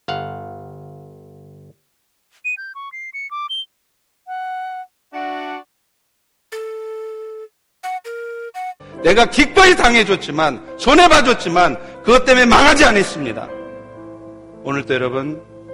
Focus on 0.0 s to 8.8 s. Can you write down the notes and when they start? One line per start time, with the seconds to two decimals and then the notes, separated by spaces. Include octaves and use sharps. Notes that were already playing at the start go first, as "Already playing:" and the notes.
0.08 G1 F5 F#5
2.45 D#7
2.57 G6
2.75 C#6
2.92 C7
3.14 C#7
3.31 D6
3.49 G7
4.27 F#5
5.13 D4 F#4 E5 F#5
6.52 A4
7.83 F#5
8.05 A#4
8.55 F#5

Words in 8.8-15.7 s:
내가 기꺼이 당해줬지만, 손해봐줬지만, 그것 때문에 망하지 않았습니다. 오늘도 여러분,